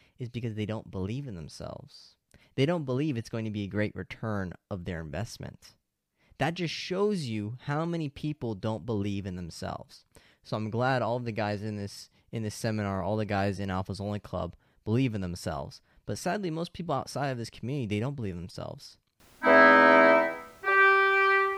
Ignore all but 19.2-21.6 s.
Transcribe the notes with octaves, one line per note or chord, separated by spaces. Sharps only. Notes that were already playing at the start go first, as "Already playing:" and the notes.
E2 A3 C4 D#4 E4
G4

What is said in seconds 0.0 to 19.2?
is because they don't believe in themselves. They don't believe it's going to be a great return of their investment. That just shows you how many people don't believe in themselves. So I'm glad all of the guys in this in this seminar, all the guys in Alphas Only Club believe in themselves. But sadly, most people outside of this community, they don't believe in themselves.